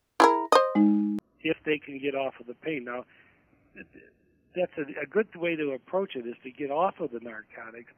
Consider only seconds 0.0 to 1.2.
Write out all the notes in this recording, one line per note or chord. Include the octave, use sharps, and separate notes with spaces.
E4 G#4 A#4
C5 D#5
G#3 D#4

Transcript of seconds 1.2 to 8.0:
if they can get off of the pain, now that's a, a good way to approach it is to get off of the narcotics.